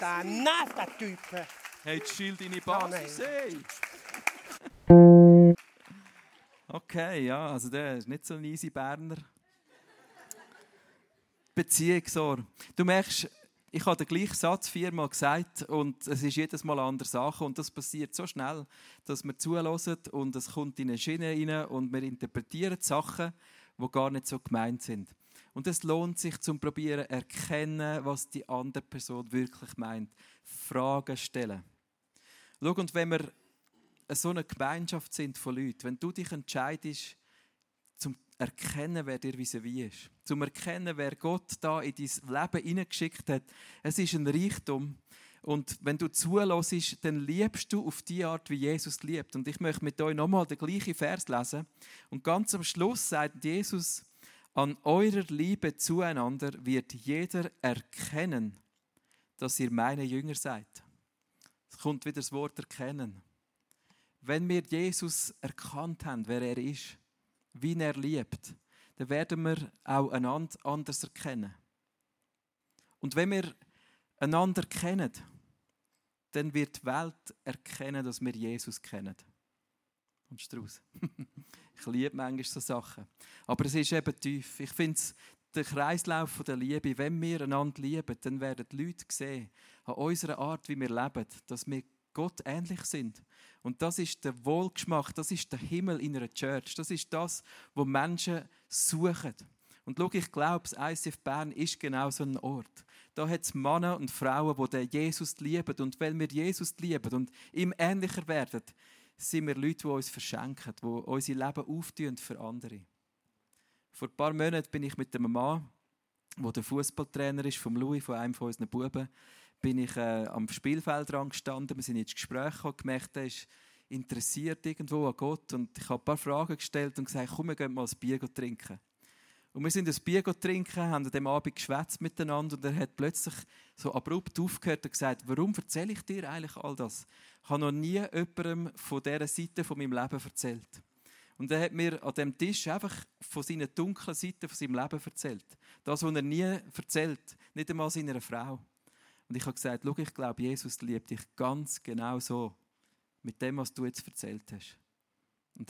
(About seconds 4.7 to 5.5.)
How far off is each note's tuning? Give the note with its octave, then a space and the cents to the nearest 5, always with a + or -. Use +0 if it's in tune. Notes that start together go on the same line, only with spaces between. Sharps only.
F3 -20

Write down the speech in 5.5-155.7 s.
Okay, ja, also der ist nicht so ein easy Berner. Beziehungsor. Du merkst, ich habe den gleichen Satz viermal gesagt und es ist jedes Mal eine andere Sache und das passiert so schnell, dass wir zulassen und es kommt in eine Schiene rein und wir interpretieren Sachen, die gar nicht so gemeint sind. Und es lohnt sich zum Probieren erkennen, was die andere Person wirklich meint. Fragen stellen. Schau, und wenn wir so eine Gemeinschaft sind von Leuten, wenn du dich entscheidest, zum erkennen, wer dir wie ist, zum erkennen, wer Gott da in dein Leben hineingeschickt hat, es ist ein Reichtum. Und wenn du zulässt, dann liebst du auf die Art, wie Jesus liebt. Und ich möchte mit euch nochmal den gleichen Vers lesen. Und ganz am Schluss sagt Jesus, an eurer Liebe zueinander wird jeder erkennen, dass ihr meine Jünger seid. Es kommt wieder das Wort erkennen. Wenn wir Jesus erkannt haben, wer er ist, wie er liebt, dann werden wir auch einander anders erkennen. Und wenn wir einander kennen, dann wird die Welt erkennen, dass wir Jesus kennen. Und Strauß. ich liebe manchmal so Sachen. Aber es ist eben tief. Ich finde es der Kreislauf der Liebe. Wenn wir einander lieben, dann werden die Leute sehen, an unserer Art, wie wir leben, dass wir Gott ähnlich sind. Und das ist der Wohlgeschmack, das ist der Himmel in einer Church. Das ist das, wo Menschen suchen. Und schau, ich glaube, das ICF Bern ist genau so ein Ort. Da hat es Männer und Frauen, die Jesus lieben. Und weil wir Jesus lieben und ihm ähnlicher werden, sind wir Leute, die uns verschenken, die unser Leben auftun für andere. Vor ein paar Monaten bin ich mit einem Mann, der der Fußballtrainer ist, vom Louis, von einem von unseren Buben, bin ich äh, am Spielfeld dran gestanden. Wir sind ins Gespräch gekommen, gemerkt, er ist interessiert irgendwo an Gott. Und ich habe ein paar Fragen gestellt und gesagt, komm, wir gehen mal ein Bier trinken. Und wir sind ein Bier trinken, haben an dem Abend geschwätzt miteinander und er hat plötzlich so abrupt aufgehört und gesagt, warum erzähle ich dir eigentlich all das? Ich habe noch nie jemandem von dieser Seite von meinem Leben erzählt. Und er hat mir an dem Tisch einfach von seiner dunklen Seite von seinem Leben erzählt. Das, was er nie erzählt, nicht einmal seiner Frau. Und ich habe gesagt, schau, ich glaube, Jesus liebt dich ganz genau so, mit dem, was du jetzt erzählt hast. Und